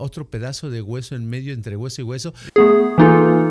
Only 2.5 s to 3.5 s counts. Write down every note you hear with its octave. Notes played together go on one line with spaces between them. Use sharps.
A3 B3 G#4
E3 A#3 D#4 F4 A4